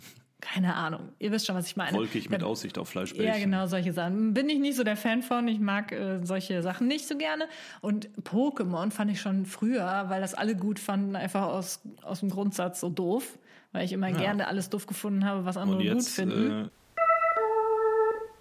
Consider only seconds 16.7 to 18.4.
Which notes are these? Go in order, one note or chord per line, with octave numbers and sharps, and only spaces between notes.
E5
A4